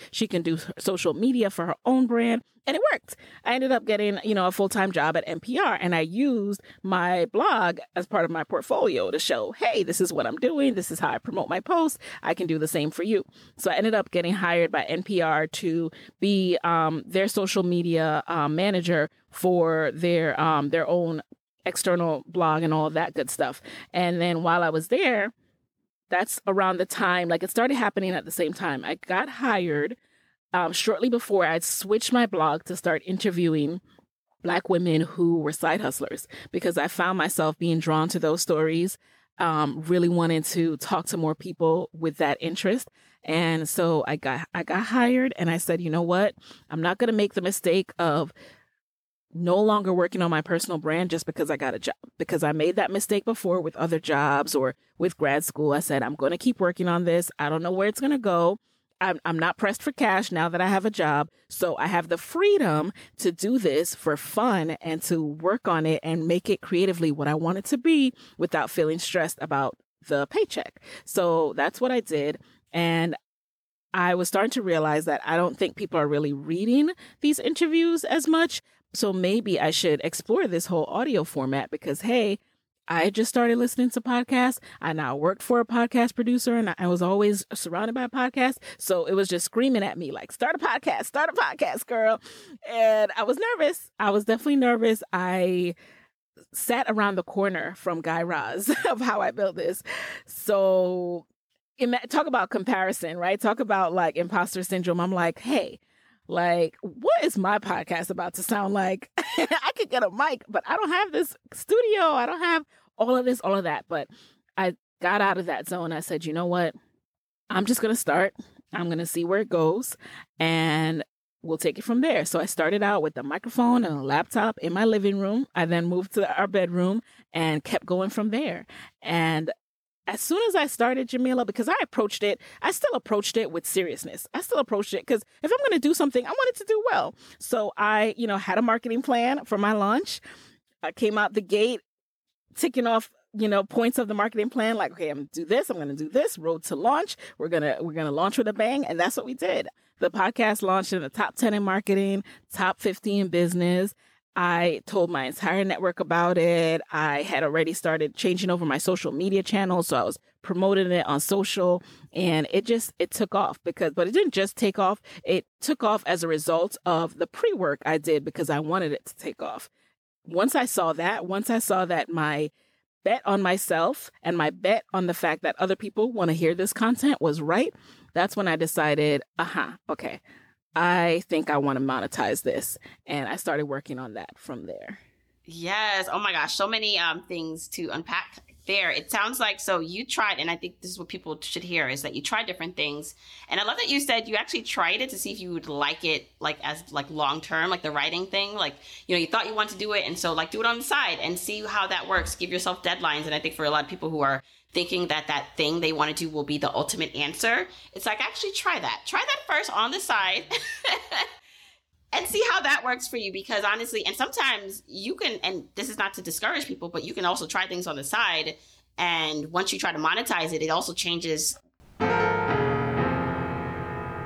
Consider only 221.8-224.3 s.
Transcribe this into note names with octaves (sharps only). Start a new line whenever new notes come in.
G#1 G#2 F3 A4
A#4
A4
E1 D#2 C#3
F#1 E2 C3 F3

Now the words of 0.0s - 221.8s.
She can do social media for her own brand. And it worked. I ended up getting, you know, a full-time job at NPR and I used my blog as part of my portfolio to show, hey, this is what I'm doing. This is how I promote my posts. I can do the same for you. So I ended up getting hired by NPR to be um, their social media um, manager for their um, their own external blog and all that good stuff. And then while I was there, that's around the time, like it started happening at the same time. I got hired um, shortly before I'd switched my blog to start interviewing Black women who were side hustlers because I found myself being drawn to those stories, um, really wanting to talk to more people with that interest. And so I got, I got hired and I said, you know what? I'm not going to make the mistake of no longer working on my personal brand just because I got a job. Because I made that mistake before with other jobs or with grad school. I said, I'm going to keep working on this. I don't know where it's going to go. I'm, I'm not pressed for cash now that I have a job. So I have the freedom to do this for fun and to work on it and make it creatively what I want it to be without feeling stressed about the paycheck. So that's what I did. And I was starting to realize that I don't think people are really reading these interviews as much. So maybe I should explore this whole audio format because, hey, I just started listening to podcasts. I now worked for a podcast producer and I was always surrounded by podcasts. So it was just screaming at me like, start a podcast, start a podcast, girl. And I was nervous. I was definitely nervous. I sat around the corner from Guy Raz of how I built this. So talk about comparison, right? Talk about like imposter syndrome. I'm like, hey, like, what is my podcast about to sound like? I could get a mic, but I don't have this studio. I don't have all of this, all of that. But I got out of that zone. I said, you know what? I'm just going to start. I'm going to see where it goes and we'll take it from there. So I started out with a microphone and a laptop in my living room. I then moved to our bedroom and kept going from there. And as soon as I started Jamila, because I approached it, I still approached it with seriousness. I still approached it because if I'm going to do something, I want it to do well. So I, you know, had a marketing plan for my launch. I came out the gate ticking off you know points of the marketing plan like okay i'm gonna do this i'm gonna do this road to launch we're gonna we're gonna launch with a bang and that's what we did the podcast launched in the top 10 in marketing top 15 in business I told my entire network about it. I had already started changing over my social media channels. So I was promoting it on social and it just, it took off because, but it didn't just take off. It took off as a result of the pre work I did because I wanted it to take off. Once I saw that, once I saw that my bet on myself and my bet on the fact that other people want to hear this content was right, that's when I decided, uh huh, okay, I think I want to monetize this. And I started working on that from there. Yes. Oh my gosh. So many um, things to unpack there. It sounds like so you tried, and I think this is what people should hear is that you tried different things. And I love that you said you actually tried it to see if you would like it, like as like long term, like the writing thing. Like you know, you thought you wanted to do it, and so like do it on the side and see how that works. Give yourself deadlines. And I think for a lot of people who are thinking that that thing they want to do will be the ultimate answer, it's like actually try that. Try that first on the side. and see how that works for you because honestly and sometimes you can and this is not to discourage people but you can also try things on the side. And once you try to monetize it it also changes